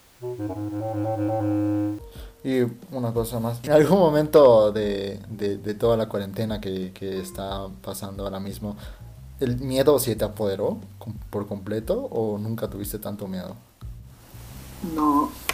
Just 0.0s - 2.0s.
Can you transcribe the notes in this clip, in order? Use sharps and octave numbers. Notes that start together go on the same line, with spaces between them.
B2
G#2
F#2
G#2
G#2
A2
G#2
A2
G#2
A2
G#2